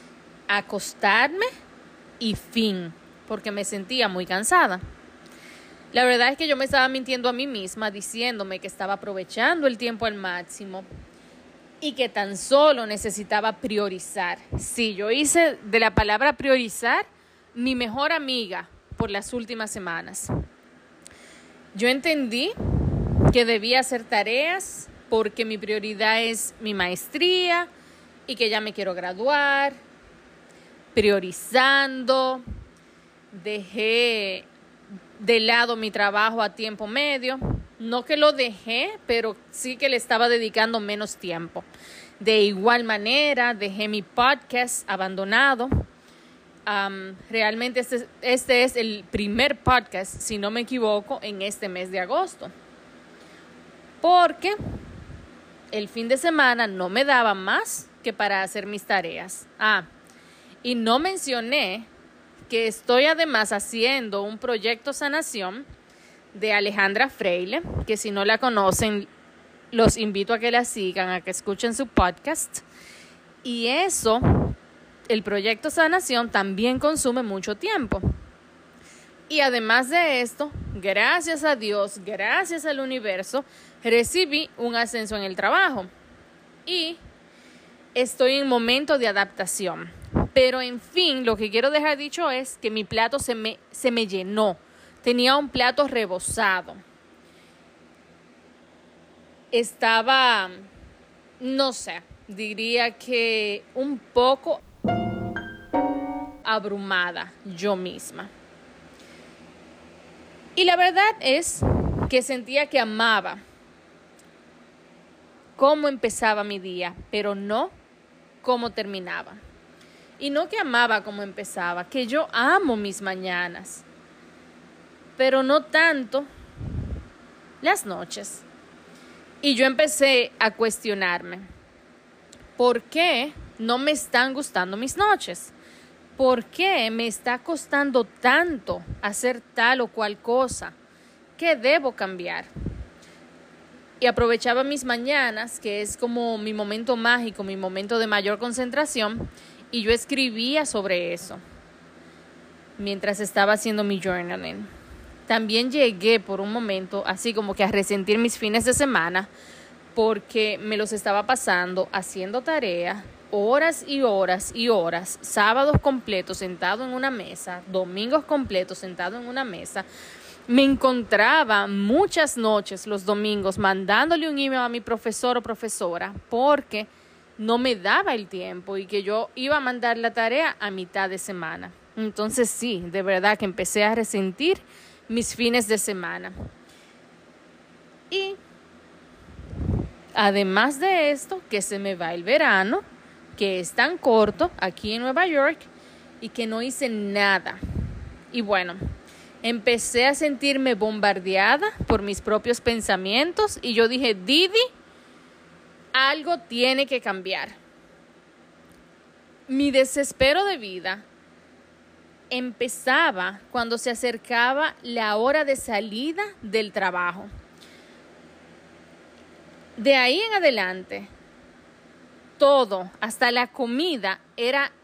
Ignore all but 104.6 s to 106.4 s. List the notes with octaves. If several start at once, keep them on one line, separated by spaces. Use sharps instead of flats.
D#1 A1 F5
G6
C#4 D4 C5 F#5 A#5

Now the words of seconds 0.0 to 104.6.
acostarme y fin, porque me sentía muy cansada. La verdad es que yo me estaba mintiendo a mí misma diciéndome que estaba aprovechando el tiempo al máximo y que tan solo necesitaba priorizar. Sí, yo hice de la palabra priorizar mi mejor amiga por las últimas semanas. Yo entendí que debía hacer tareas porque mi prioridad es mi maestría y que ya me quiero graduar, priorizando, dejé de lado mi trabajo a tiempo medio, no que lo dejé, pero sí que le estaba dedicando menos tiempo. De igual manera, dejé mi podcast abandonado. Realmente este, este es el primer podcast, si no me equivoco, en este mes de agosto. Porque el fin de semana no me daba más que para hacer mis tareas. Ah, y no mencioné que estoy además haciendo un proyecto sanación de Alejandra Freile, que si no la conocen, los invito a que la sigan, a que escuchen su podcast. Y eso, el proyecto sanación también consume mucho tiempo. Y además de esto, gracias a Dios, gracias al universo, recibí un ascenso en el trabajo. Y estoy en momento de adaptación. Pero en fin, lo que quiero dejar dicho es que mi plato se me, se me llenó. Tenía un plato rebosado. Estaba, no sé, diría que un poco